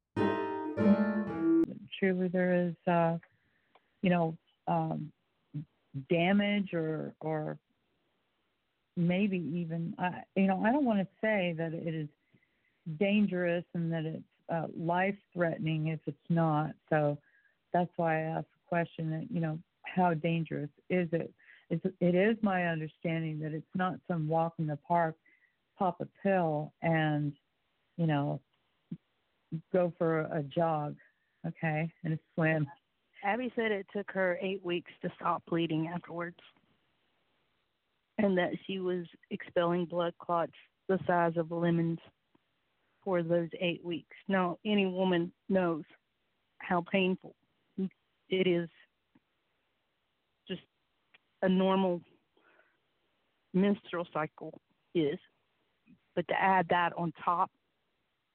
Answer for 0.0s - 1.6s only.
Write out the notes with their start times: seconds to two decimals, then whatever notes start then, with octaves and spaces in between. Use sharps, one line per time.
0.16 D#4 F4 G4 A4 E5
0.77 G#3 A3 F4 A#4 D5
1.27 E3 A#4